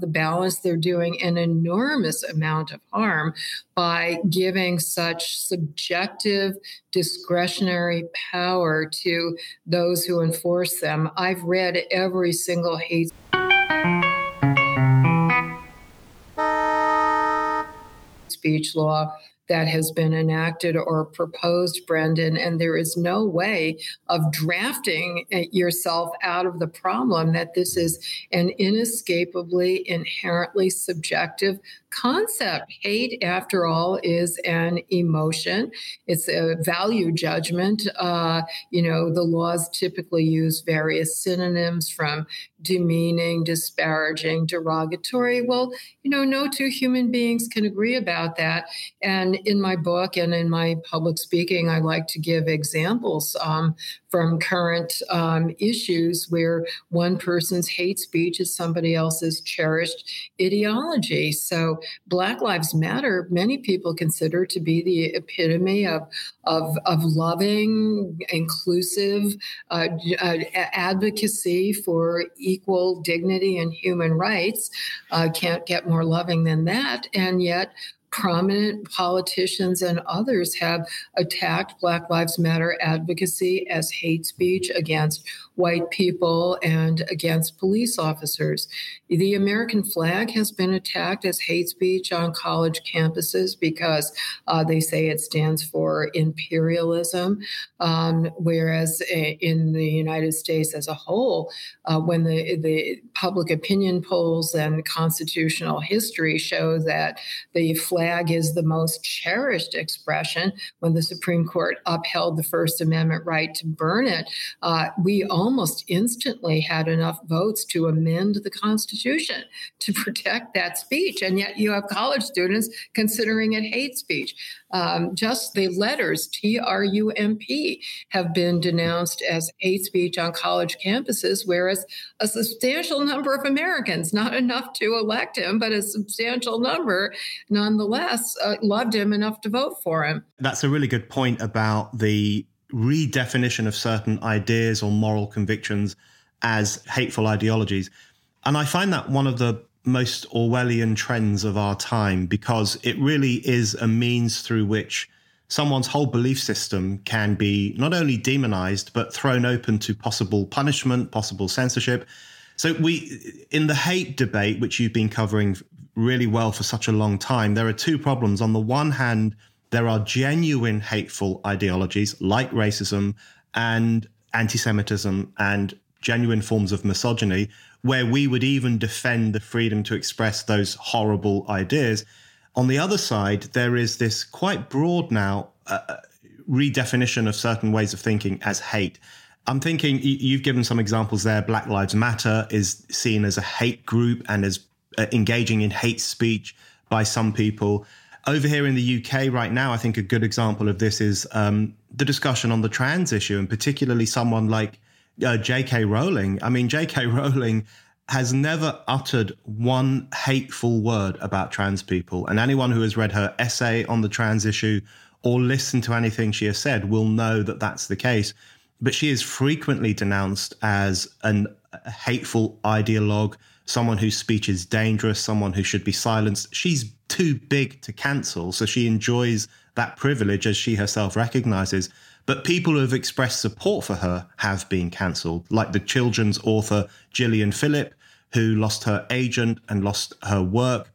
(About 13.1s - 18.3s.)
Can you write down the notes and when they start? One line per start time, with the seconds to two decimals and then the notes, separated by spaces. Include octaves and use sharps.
13.34 F#4
13.50 G5
13.70 D#4
13.84 F3
14.02 C#5
14.43 C#3
14.57 C#5
14.77 C3
15.04 E3
15.30 B3
16.38 D#4 A4 D#5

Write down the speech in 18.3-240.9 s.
speech law that has been enacted or proposed, Brendan, and there is no way of drafting yourself out of the problem that this is an inescapably, inherently subjective concept. Hate, after all, is an emotion. It's a value judgment. Uh, you know, the laws typically use various synonyms from demeaning, disparaging, derogatory. Well, you know, no two human beings can agree about that. And in my book and in my public speaking, I like to give examples um, from current um, issues where one person's hate speech is somebody else's cherished ideology. So, Black Lives Matter, many people consider to be the epitome of, of, of loving, inclusive uh, uh, advocacy for equal dignity and human rights. Uh, can't get more loving than that. And yet, prominent politicians and others have attacked Black Lives Matter advocacy as hate speech against white people and against police officers. The American flag has been attacked as hate speech on college campuses because uh, they say it stands for imperialism, um, whereas in the United States as a whole, uh, when the, the public opinion polls and constitutional history show that the flag is the most cherished expression, when the Supreme Court upheld the First Amendment right to burn it, uh, we almost instantly had enough votes to amend the Constitution to protect that speech. And yet you have college students considering it hate speech. Um, just the letters, T R U M P, have been denounced as hate speech on college campuses, whereas a substantial number of Americans, not enough to elect him, but a substantial number nonetheless, uh, loved him enough to vote for him. That's a really good point about the redefinition of certain ideas or moral convictions as hateful ideologies. And I find that one of the most Orwellian trends of our time because it really is a means through which someone's whole belief system can be not only demonized, but thrown open to possible punishment, possible censorship. So, we, in the hate debate, which you've been covering really well for such a long time, there are two problems. On the one hand, there are genuine hateful ideologies like racism and anti Semitism and genuine forms of misogyny, where we would even defend the freedom to express those horrible ideas. On the other side, there is this quite broad now uh, uh redefinition of certain ways of thinking as hate. I'm thinking you've given some examples there. Black Lives Matter is seen as a hate group and as uh, engaging in hate speech by some people over here in the UK right now, I think a good example of this is um, the discussion on the trans issue, and particularly someone like uh, J.K. Rowling. I mean, J.K. Rowling has never uttered one hateful word about trans people, and anyone who has read her essay on the trans issue or listened to anything she has said will know that that's the case. But she is frequently denounced as an, a hateful ideologue someone whose speech is dangerous, someone who should be silenced. She's too big to cancel, so she enjoys that privilege as she herself recognizes. But people who have expressed support for her have been cancelled, like the children's author Gillian Philip, who lost her agent and lost her work